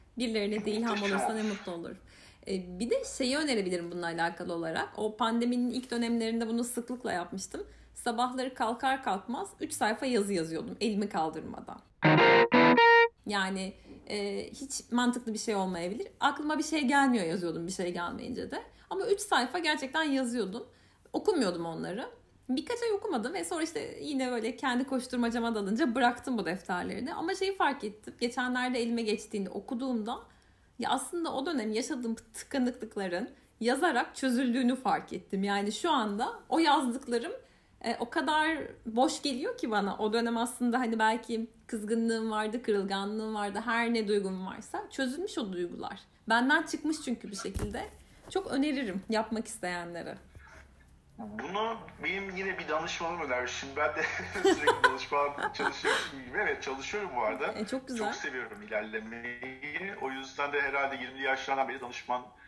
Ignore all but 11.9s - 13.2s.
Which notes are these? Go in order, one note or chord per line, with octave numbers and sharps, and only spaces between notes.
D#3 F#3
F4 G4 G#4 A#4 C5
B3 D4 E4 B4
A#4